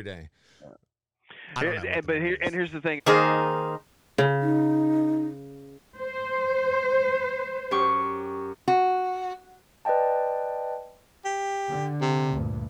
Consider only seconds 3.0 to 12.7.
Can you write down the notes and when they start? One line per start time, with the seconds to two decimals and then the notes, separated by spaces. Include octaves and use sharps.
3.06 D#3 A#3 D#4 G#4 C5
4.18 C#3
4.42 D#4
6.00 C5
7.71 F#2 G4 C#6
8.68 F#4
9.85 B4 D5 D#5 G5 A5
11.25 G4
11.69 D3
12.01 C3
12.33 D2 G2 A#2